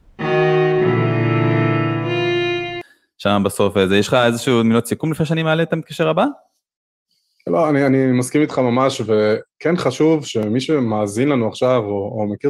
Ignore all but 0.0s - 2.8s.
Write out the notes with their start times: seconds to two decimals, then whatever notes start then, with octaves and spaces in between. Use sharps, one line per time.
0.19 D#3 F#4
0.80 A#2 D3 E3
2.06 F4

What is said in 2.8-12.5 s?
שם בסוף איזה, יש לך איזשהו מילות סיכום לפני שאני מעלה את המתקשר הבא? לא, אני, אני מסכים איתך ממש, וכן חשוב שמי שמאזין לנו עכשיו, או, או מכיר